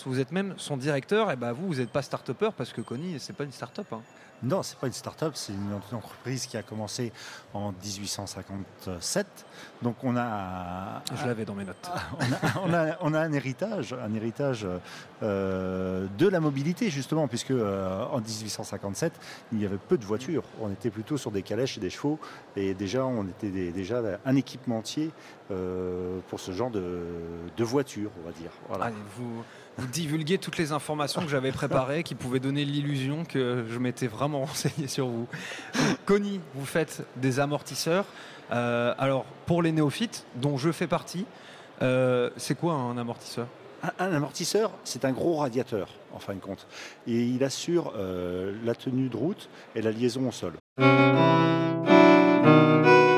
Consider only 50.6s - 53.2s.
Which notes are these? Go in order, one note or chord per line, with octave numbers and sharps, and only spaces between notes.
C3 C#4
E3 E4
F#3 D4 E4
B2 D#3
F#4 B4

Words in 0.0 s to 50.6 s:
Vous êtes même son directeur. Et bah vous, vous n'êtes pas start-upper parce que Conny, c'est pas une start-up. hein. Non, c'est pas une start-up, c'est une entreprise qui a commencé en 1857. Donc on a, Je l'avais dans mes notes. on a, on a- on a un héritage, un héritage euh, de la mobilité justement, puisque euh, en 1857 il y avait peu de voitures. On était plutôt sur des calèches et des chevaux, et déjà on était des- déjà un équipementier euh, pour ce genre de, de voitures, on va dire. Voilà. Allez, vous, vous divulguez toutes les informations que j'avais préparées qui pouvaient donner l'illusion que je m'étais vraiment renseigné sur vous. Conny, vous faites des amortisseurs. Euh, alors, pour les néophytes, dont je fais partie, euh, c'est quoi un amortisseur? Un, un amortisseur, c'est un gros radiateur, en fin de compte. Et il assure euh, la tenue de route et la liaison au sol.